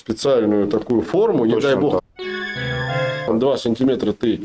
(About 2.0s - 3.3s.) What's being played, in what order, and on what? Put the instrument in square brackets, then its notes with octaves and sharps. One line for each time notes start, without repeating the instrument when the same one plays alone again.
[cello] G#3 F#5 [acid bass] F#4 [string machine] G#6 A6
[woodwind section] D2 D#3 B4 [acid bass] C3
[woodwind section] B2 F5 [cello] D3 C5